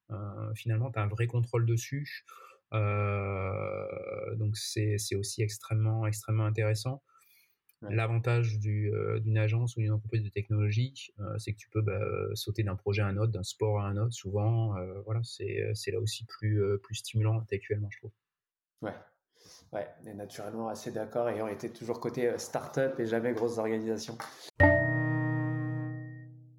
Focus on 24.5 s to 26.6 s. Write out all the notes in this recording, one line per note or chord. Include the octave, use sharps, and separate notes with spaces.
F#2 B2 D#3 D4 D5 E5 A#6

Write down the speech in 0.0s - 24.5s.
Euh, finalement, tu as un vrai contrôle dessus. donc c'est aussi extrêmement extrêmement intéressant. L'avantage d'une agence ou d'une entreprise de technologie, c'est que tu peux bah, sauter d'un projet à un autre, d'un sport à un autre. Souvent, voilà, c'est là aussi plus plus stimulant intellectuellement, je trouve. Ouais, Ouais, on est naturellement assez d'accord, ayant été toujours côté euh, start-up et jamais grosse organisation.